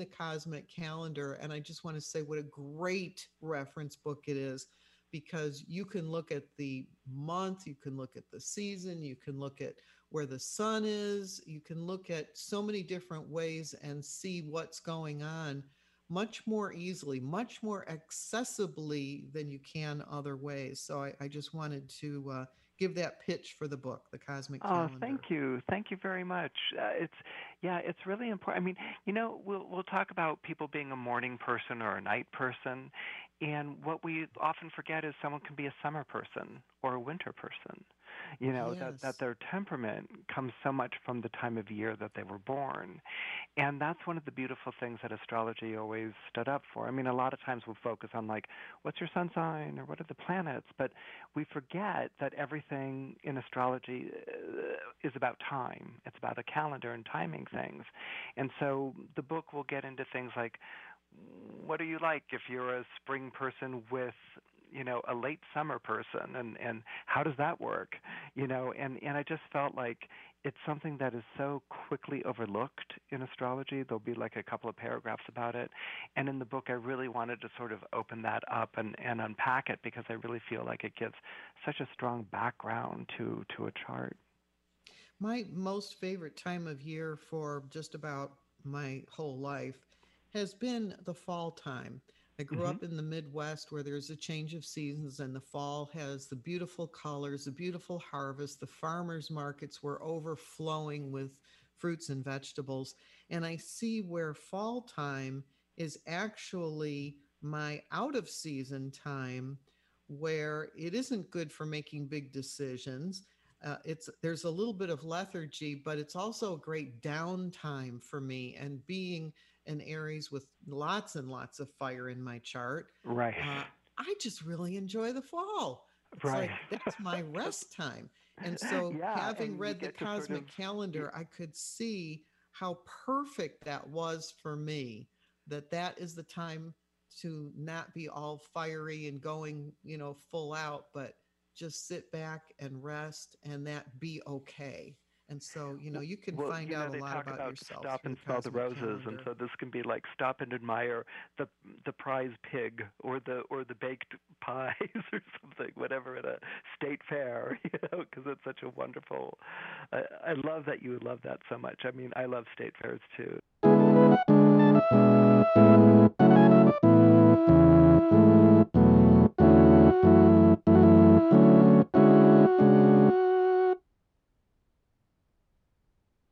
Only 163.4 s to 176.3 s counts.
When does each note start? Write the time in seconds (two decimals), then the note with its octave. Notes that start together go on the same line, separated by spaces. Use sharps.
163.63 D3 G#3 B3 E4 G#4
163.80 A4
163.96 B4
164.11 F#5
164.28 D3 G#3 D4
164.59 A5
164.75 E5
164.91 B2 G#3 D4
165.56 A2 G#3 B3 E4
166.19 C#3 F#3 A3 E4 F#5
166.30 F#5
166.36 G#5
166.51 E5
166.67 D5
166.83 A2 E3 B3 E4
167.47 E2 C#3 E3
168.11 G#2 E3 A3
168.74 E2 B2 F#3 A3
169.38 E2 D3 A3 C#4 E4 F#4
170.03 F#2 E3 A3 E4
170.67 F#2 E3 A3 E4
170.75 F#4
170.83 E4
171.31 D3 F#3 A3 C#4
171.94 D3 G#3 C#4 E4 F#4
172.59 C#3 G#3 D4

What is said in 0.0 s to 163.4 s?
the cosmic calendar and I just want to say what a great reference book it is because you can look at the month, you can look at the season, you can look at where the sun is, you can look at so many different ways and see what's going on much more easily, much more accessibly than you can other ways. So I, I just wanted to uh, give that pitch for the book, The Cosmic oh, Calendar. thank you, thank you very much. Uh, it's yeah, it's really important. I mean, you know, we'll we'll talk about people being a morning person or a night person, and what we often forget is someone can be a summer person or a winter person you know yes. that that their temperament comes so much from the time of year that they were born. And that's one of the beautiful things that astrology always stood up for. I mean a lot of times we'll focus on like what's your sun sign or what are the planets? But we forget that everything in astrology uh, is about time. It's about a calendar and timing things. And so the book will get into things like what are you like if you're a spring person with you know a late summer person and and how does that work? You know and and i just felt like it's something that is so quickly overlooked in astrology. There'll be like a couple of paragraphs about it. And in the book i really wanted to sort of open that up and and unpack it because i really feel like it gives such a strong background to to a chart. My most favorite time of year for just about my whole life has been the fall time I grew mm-hmm. up in the Midwest where there's a change of seasons, and the fall has the beautiful colors, the beautiful harvest. The farmers markets were overflowing with fruits and vegetables. And I see where fall time is actually my out of season time where it isn't good for making big decisions. Uh, it's there's a little bit of lethargy, but it's also a great downtime for me. And being an Aries with lots and lots of fire in my chart. Right. Uh, I just really enjoy the fall. It's right. Like, that's my rest time. And so, yeah, having and read the cosmic sort of, calendar, I could see how perfect that was for me. That that is the time to not be all fiery and going, you know, full out, but just sit back and rest and that be okay. And so, you know, you can well, find you know, out a lot talk about, about yourself. Stop and smell the roses, calendar. and so this can be like stop and admire the the prize pig or the or the baked pies or something, whatever at a state fair, you know, because it's such a wonderful. I, I love that you love that so much. I mean, I love state fairs too.